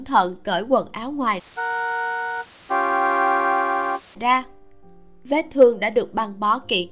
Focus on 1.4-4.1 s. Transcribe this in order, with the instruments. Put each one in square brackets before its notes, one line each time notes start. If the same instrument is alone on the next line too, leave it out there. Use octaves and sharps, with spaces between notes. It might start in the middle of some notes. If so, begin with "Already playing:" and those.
[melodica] A#4 F#5
C#4 F4 G4 G5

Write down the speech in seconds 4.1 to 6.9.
ra. Vết thương đã được băng bó kỹ